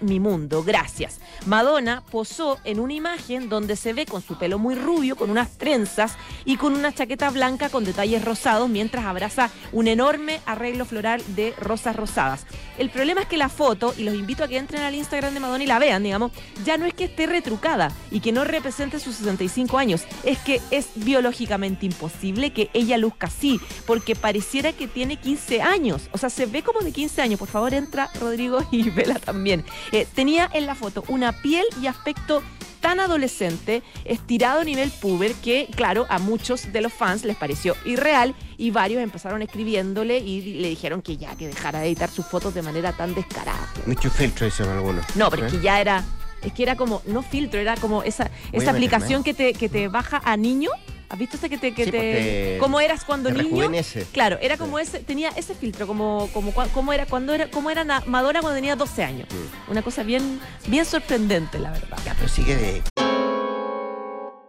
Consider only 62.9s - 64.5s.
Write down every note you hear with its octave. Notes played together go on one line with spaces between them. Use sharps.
G#3 A3 C4 C#4 B4 C#5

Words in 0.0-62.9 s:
mi mundo, gracias. Madonna posó en una imagen donde se ve con su pelo muy rubio, con unas trenzas y con una chaqueta blanca con detalles rosados mientras abraza un enorme arreglo floral de rosas rosadas. El problema es que la foto, y los invito a que entren al Instagram de Madonna y la vean, digamos, ya no es que esté retrucada y que no represente sus 65 años, es que es biológicamente imposible que ella luzca así, porque pareciera que tiene 15 años. O sea, se ve como de 15 años. Por favor, entra Rodrigo y Vela también. Eh, tenía en la foto una piel y aspecto tan adolescente, estirado a nivel puber, que claro, a muchos de los fans les pareció irreal y varios empezaron escribiéndole y le dijeron que ya, que dejara de editar sus fotos de manera tan descarada. Mucho filtro, dicen algunos. No, pero es que ya era, es que era como, no filtro, era como esa, esa aplicación que te, que te baja a niño ¿Has visto ese que te... Que te ¿Cómo eras cuando niño? Claro, era como ese, tenía ese filtro, como, como, como era cuando era, como era Madonna cuando tenía 12 años. Una cosa bien, bien sorprendente, la verdad. Ya, pero sigue